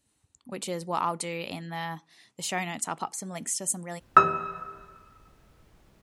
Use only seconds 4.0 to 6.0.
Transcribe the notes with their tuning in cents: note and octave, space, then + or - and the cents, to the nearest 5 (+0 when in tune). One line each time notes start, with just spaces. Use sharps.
E6 -45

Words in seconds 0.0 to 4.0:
which is what I'll do in the, the show notes. I'll pop some links to some really